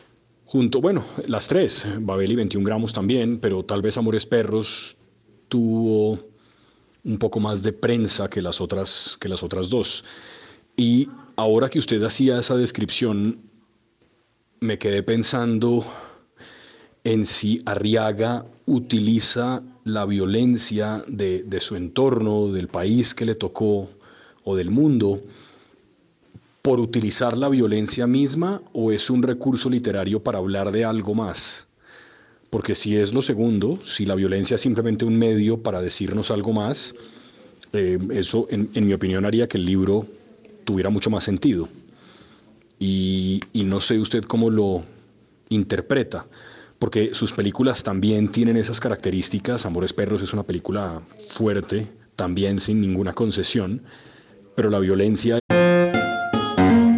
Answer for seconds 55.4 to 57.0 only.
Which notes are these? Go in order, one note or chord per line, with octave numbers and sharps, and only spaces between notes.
F3
F5
G#4
F#2
A#3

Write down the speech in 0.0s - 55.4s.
junto, bueno, las tres, Babel y 21 gramos también, pero tal vez Amores Perros tuvo un poco más de prensa que las otras, que las otras dos. Y ahora que usted hacía esa descripción, me quedé pensando en si Arriaga utiliza la violencia de, su entorno, del país que le tocó o del mundo, por utilizar la violencia misma o es un recurso literario para hablar de algo más. Porque si es lo segundo, si la violencia es simplemente un medio para decirnos algo más, eh, eso en mi opinión haría que el libro tuviera mucho más sentido y, no sé usted cómo lo interpreta, porque sus películas también tienen esas características. Amores Perros es una película fuerte, también sin ninguna concesión, pero la violencia